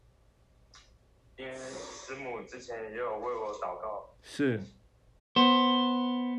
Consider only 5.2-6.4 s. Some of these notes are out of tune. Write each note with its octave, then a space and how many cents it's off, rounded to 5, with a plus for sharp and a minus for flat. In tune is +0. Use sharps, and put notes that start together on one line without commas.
B3 +0 C5 +10